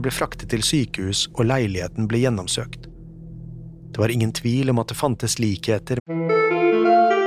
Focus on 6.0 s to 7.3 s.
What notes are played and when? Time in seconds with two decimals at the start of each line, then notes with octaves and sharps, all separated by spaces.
6.09 E3
6.29 A4
6.50 F4
6.72 A3
6.85 F5
7.10 G4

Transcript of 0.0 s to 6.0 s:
ble fraktet til sykehus, og leiligheten ble gjennomsøkt. Det var ingen tvil om at det fantes likheter